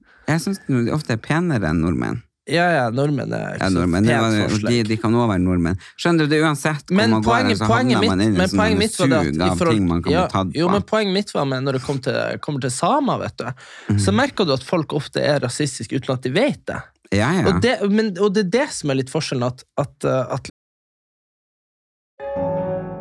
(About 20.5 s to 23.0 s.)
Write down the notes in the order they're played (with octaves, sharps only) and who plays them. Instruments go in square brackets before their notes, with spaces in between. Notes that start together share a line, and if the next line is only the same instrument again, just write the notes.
[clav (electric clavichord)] G#4 [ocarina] C#5 [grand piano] G#5 A6
[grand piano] A1 E3 A5 [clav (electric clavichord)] F#2
[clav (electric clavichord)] G#1 F#3 A#5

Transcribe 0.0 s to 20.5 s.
Jeg syns de ofte er penere enn nordmenn. Ja, ja, nordmenn er ikke Ja, nordmenn det pent var, de, de kan òg være nordmenn. Skjønner du, det er uansett hvor man går, poenget, så poenget havner man inn i sånn at sug av forhold- ting man kan ja, bli tatt på. Jo, men poenget mitt var med når det kommer til, kommer til samer, vet du, mm. så merker du at folk ofte er rasistiske uten at de vet det. ja, ja. Og, det men, og det er det som er litt forskjellen, at, at, uh, at